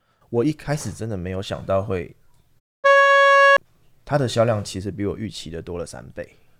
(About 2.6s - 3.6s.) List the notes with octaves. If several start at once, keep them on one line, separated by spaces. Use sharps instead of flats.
C#5